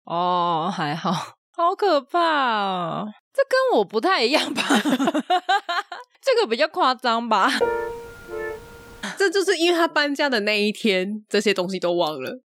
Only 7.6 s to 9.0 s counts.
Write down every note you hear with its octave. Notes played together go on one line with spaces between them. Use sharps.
F4 A4 A#4 D5
F4 A4 D5